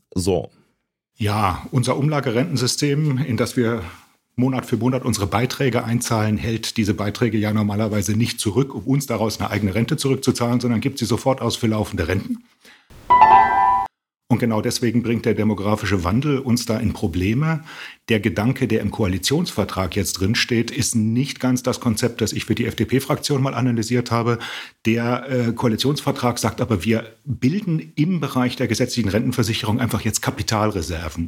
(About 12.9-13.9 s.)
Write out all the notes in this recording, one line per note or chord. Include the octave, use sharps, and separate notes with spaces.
B5
A5
G5 B5